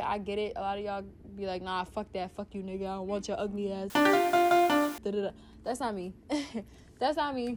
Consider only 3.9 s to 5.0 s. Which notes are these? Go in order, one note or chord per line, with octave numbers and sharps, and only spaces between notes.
D4
G4
F4
F4
F4
D4